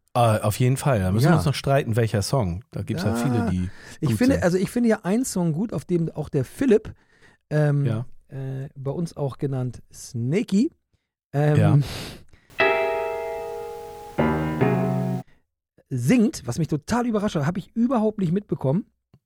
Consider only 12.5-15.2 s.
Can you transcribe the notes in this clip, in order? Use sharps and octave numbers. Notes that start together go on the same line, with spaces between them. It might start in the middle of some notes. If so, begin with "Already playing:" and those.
G4 G#4 A#4 E5
D#2 C5 B5
C3 F#3 G#4